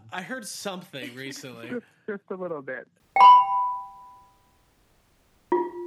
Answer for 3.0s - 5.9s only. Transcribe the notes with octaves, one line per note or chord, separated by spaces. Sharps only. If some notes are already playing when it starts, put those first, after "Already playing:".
G5 B5
F4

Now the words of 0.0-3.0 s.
I heard something recently, just, just a little bit.